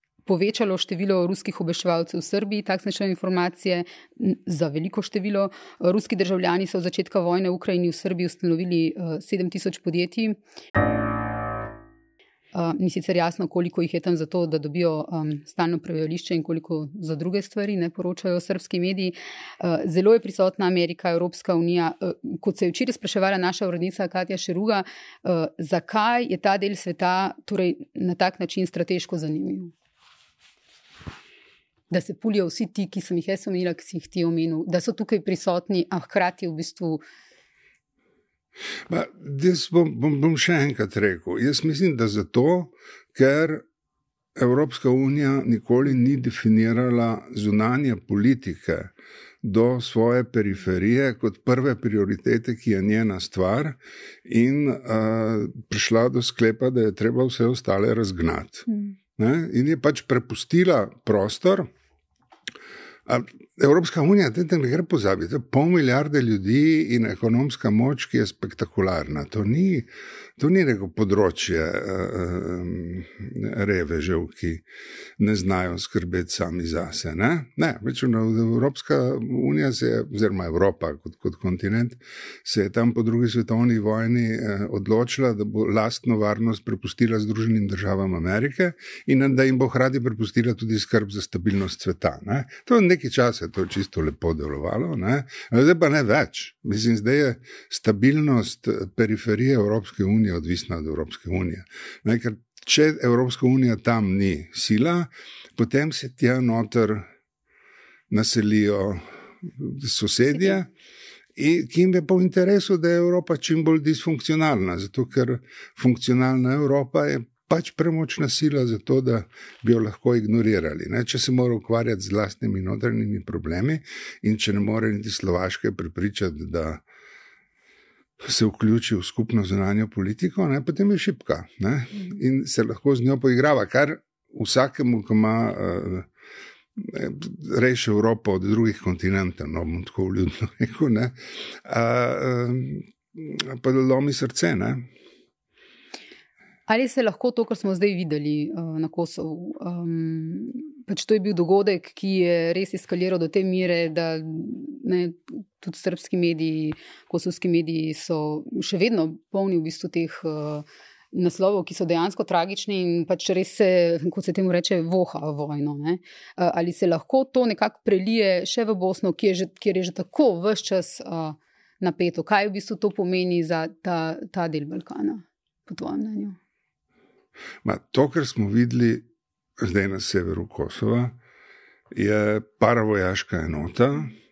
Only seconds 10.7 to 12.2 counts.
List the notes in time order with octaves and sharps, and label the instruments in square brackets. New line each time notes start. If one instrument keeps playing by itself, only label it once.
[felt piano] A1 D4 A#6